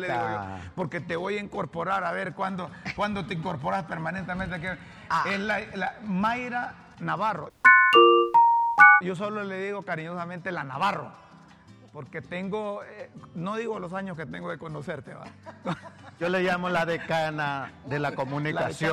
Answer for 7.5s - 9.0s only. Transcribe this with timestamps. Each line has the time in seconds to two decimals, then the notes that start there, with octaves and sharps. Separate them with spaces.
7.65 C6 F#6 A6 C#7
7.93 F4 A#4 D6 F7
8.34 A#5
8.78 G#5 D6 F#6 C#7